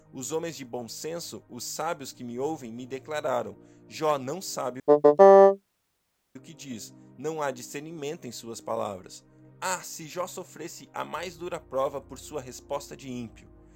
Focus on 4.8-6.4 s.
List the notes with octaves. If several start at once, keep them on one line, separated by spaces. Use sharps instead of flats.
D3
D3
G3